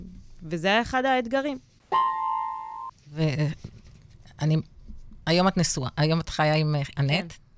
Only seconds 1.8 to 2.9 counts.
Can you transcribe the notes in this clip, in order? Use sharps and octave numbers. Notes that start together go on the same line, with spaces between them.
A5 A#5 C6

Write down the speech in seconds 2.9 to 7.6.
ואני, היום את נשואה, היום את חיה עם אה, אנט,